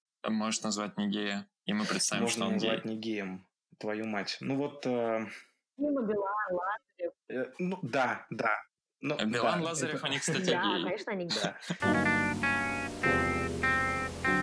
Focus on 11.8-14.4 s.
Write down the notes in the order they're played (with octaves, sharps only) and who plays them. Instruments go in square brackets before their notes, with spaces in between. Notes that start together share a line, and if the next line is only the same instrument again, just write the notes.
[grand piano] G2 D3 F#3 A#3 D#4 [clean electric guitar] D4
[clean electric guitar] C#4
D4
C#4
[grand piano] E1 E2 C3 F3 [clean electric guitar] C4
[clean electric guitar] C4
[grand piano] D3 F#3 [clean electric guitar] C4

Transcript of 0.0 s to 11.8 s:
Можешь назвать не гея, и мы представим, Можно что он назвать гей. не геем, твою мать. Ну вот... Э... Дима Билан, Лазарев. Э, ну да, да. Ну, Билан, да, Лазарев, это... они, кстати, Да, конечно, они да.